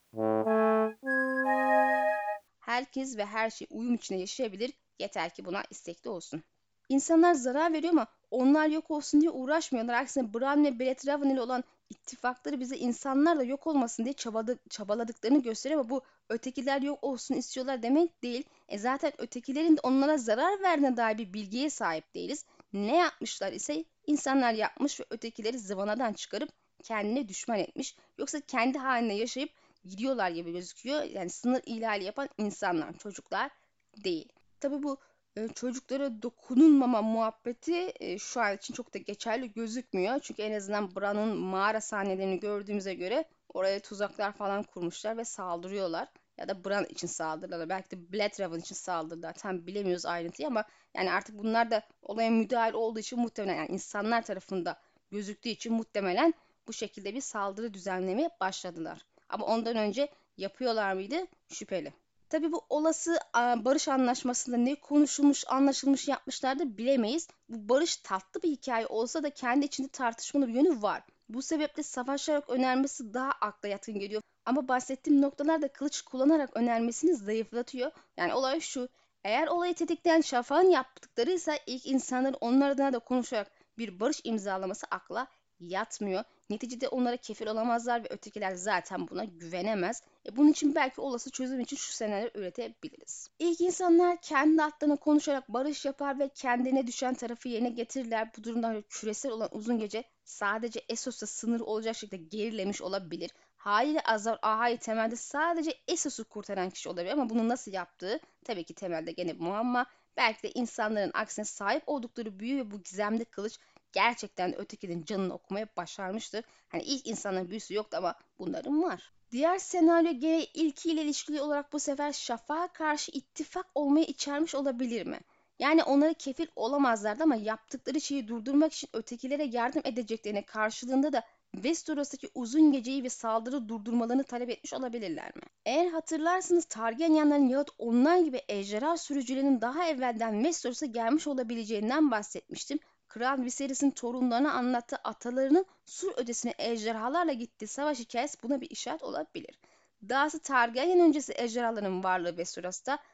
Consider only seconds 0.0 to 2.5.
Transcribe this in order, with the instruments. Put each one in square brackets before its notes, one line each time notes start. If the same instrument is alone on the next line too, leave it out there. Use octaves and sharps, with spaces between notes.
[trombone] A2
[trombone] A3 [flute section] G#5
[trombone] C4 [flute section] G#6
[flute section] D#5 G#5